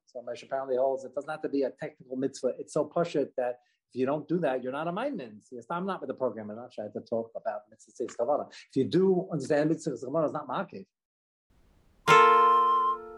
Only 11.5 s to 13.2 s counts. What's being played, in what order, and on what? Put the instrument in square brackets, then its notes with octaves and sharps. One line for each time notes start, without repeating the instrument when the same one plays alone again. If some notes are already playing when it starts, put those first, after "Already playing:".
[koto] A#3 F4 A4 [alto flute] C6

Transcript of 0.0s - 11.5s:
So Mesh apparently holds it doesn't have to be a technical mitzvah. It's so pashut that if you don't do that, you're not a mindman. Yes, I'm not with the program. I'm not trying to talk about mitzvah zivs kavanah. If you do understand mitzvah kavanah, it's not market.